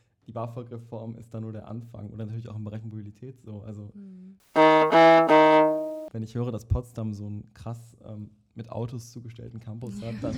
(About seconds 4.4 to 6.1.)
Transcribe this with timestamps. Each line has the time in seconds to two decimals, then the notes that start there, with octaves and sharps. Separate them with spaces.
4.56 D#3
4.92 E3
5.29 D#3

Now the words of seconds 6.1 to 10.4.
wenn ich höre, dass Potsdam so einen krass ähm, mit Autos zugestellten Campus hat, dann